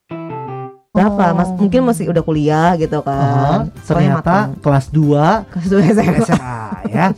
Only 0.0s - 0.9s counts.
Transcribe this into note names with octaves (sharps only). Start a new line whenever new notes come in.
E3 E4
C3 A4
C3 G4